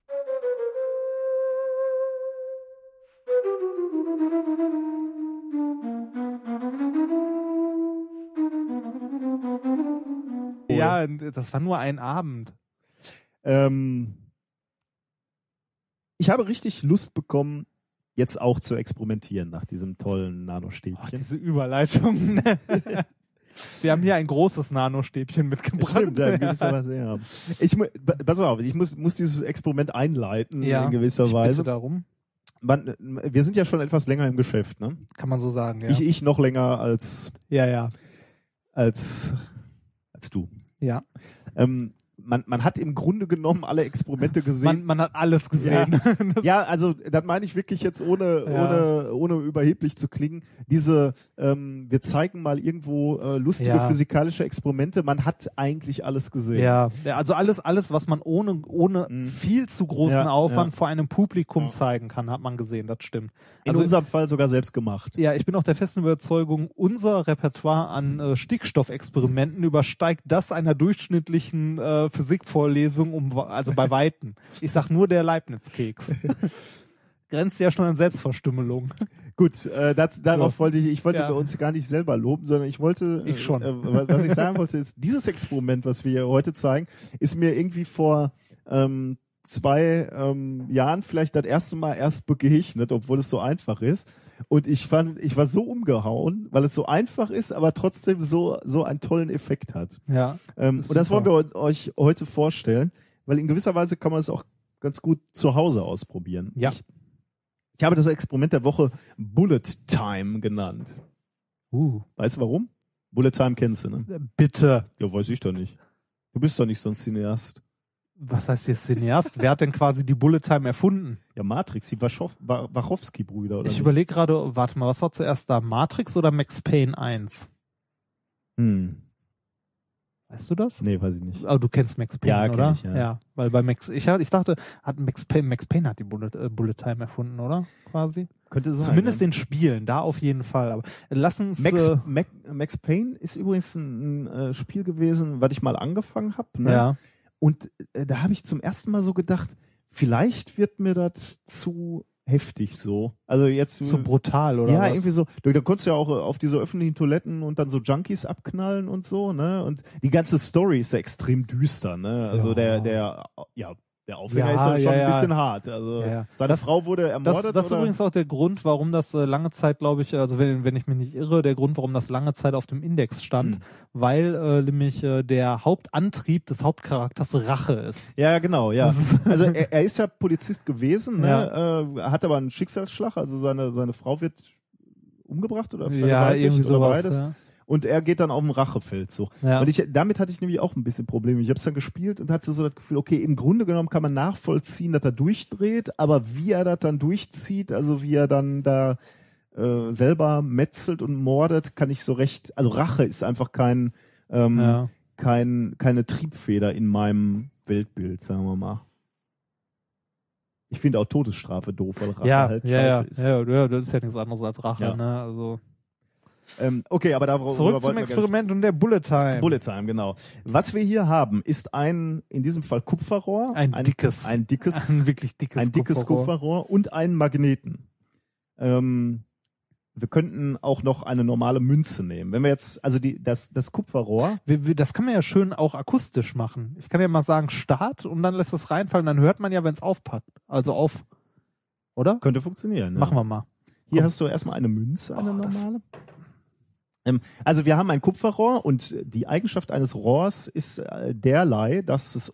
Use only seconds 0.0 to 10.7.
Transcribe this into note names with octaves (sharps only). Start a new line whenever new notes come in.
C#5
C5
B4
A#4
C5
B4
G4
F#4
F4
D#4
E4
D#4
E4
D#4
E4
D#4
D#4
D4
A#3
B3
A#3
B3
C4
C#4
D#4
E4
D#4
D#4
B3
A#3
C4
B3
C#4
C4
B3
C4
D#4
D4
C#4
B3